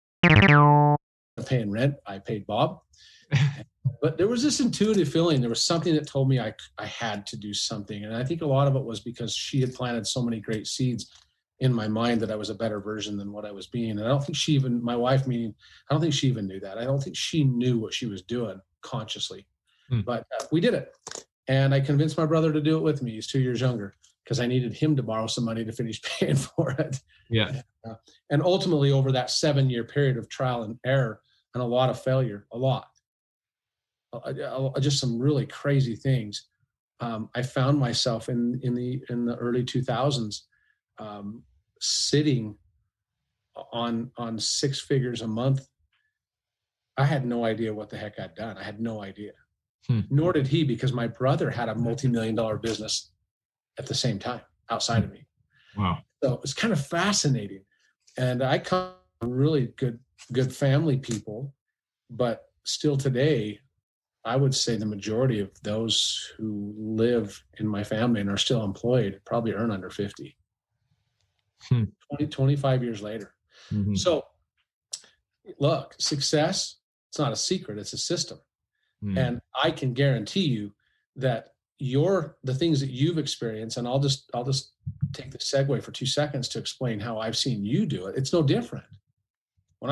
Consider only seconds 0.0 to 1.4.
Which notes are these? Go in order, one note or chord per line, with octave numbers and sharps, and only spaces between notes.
F3
D#3
G#2
G3
D3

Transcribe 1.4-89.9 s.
of paying rent, I paid Bob. but there was this intuitive feeling. There was something that told me I, I had to do something. And I think a lot of it was because she had planted so many great seeds in my mind that I was a better version than what I was being. And I don't think she even, my wife meaning, I don't think she even knew that. I don't think she knew what she was doing consciously. Hmm. But uh, we did it. And I convinced my brother to do it with me. He's two years younger because I needed him to borrow some money to finish paying for it. Yeah. Uh, and ultimately, over that seven year period of trial and error and a lot of failure, a lot, uh, just some really crazy things. Um, I found myself in in the in the early 2000s um, sitting on on six figures a month. I had no idea what the heck I'd done. I had no idea. Hmm. Nor did he, because my brother had a multi-million dollar business at the same time outside of me. Wow. So it's kind of fascinating. And I come from really good, good family people, but still today, I would say the majority of those who live in my family and are still employed probably earn under 50. Hmm. 20, 25 years later. Mm-hmm. So look, success, it's not a secret, it's a system. Mm. And I can guarantee you that your the things that you've experienced and i'll just i'll just take the segue for two seconds to explain how i've seen you do it it's no different when